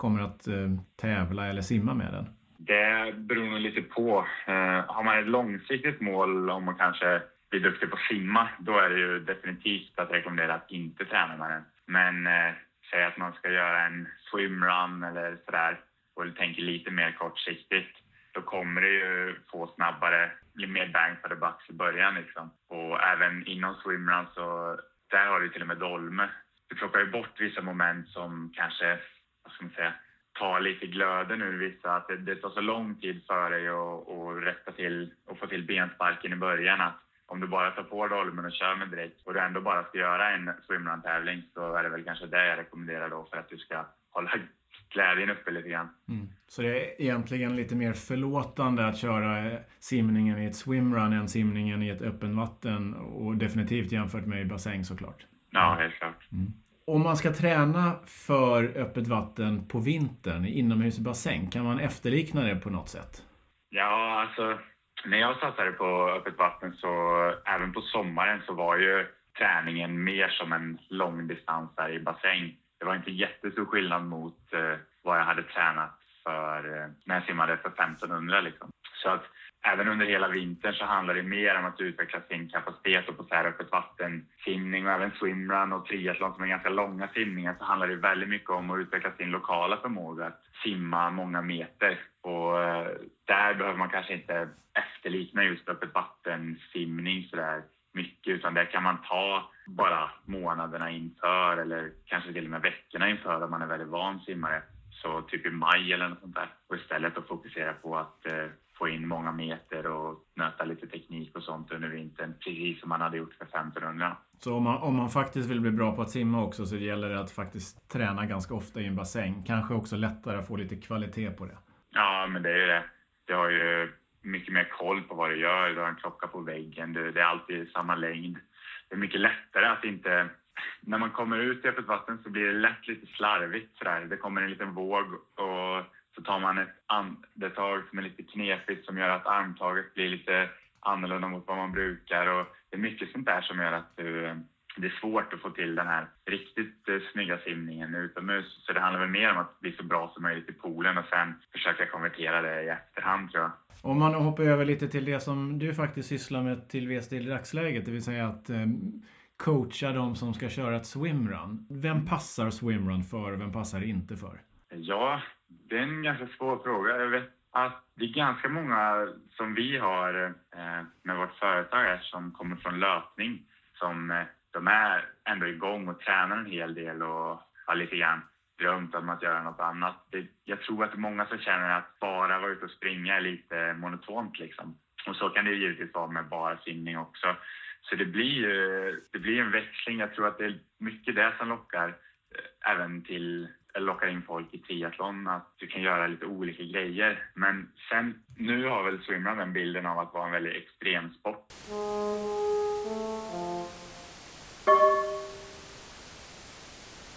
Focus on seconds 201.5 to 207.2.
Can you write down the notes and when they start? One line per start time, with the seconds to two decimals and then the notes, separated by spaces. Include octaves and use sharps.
201.69 G#3
202.17 G#4
202.85 A3
203.29 F3
204.67 G4 D#5 C#6